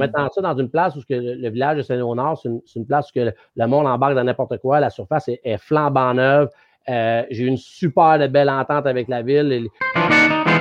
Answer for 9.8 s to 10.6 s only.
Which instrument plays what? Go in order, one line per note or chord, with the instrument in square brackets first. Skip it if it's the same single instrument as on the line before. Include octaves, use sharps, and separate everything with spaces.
[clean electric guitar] C5
E3 F3 D4 F4
D#2 D#4 D5 F#5 A5
D#4
D3 E3 G#3 B3 F4 C5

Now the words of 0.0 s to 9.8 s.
mettant ça dans une place où le, village de Saint-Léonard, c'est une, place où le, monde embarque dans n'importe quoi, la surface est, flambant neuve. Euh, j'ai une super belle entente avec la ville.